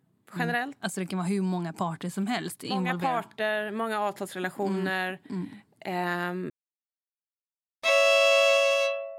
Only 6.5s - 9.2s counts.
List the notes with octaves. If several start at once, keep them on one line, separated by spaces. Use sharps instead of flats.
C#5 E5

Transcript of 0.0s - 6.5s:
generellt. Mm. Alltså det kan vara hur många parter som helst Många parter, många avtalsrelationer. Mm. Mm.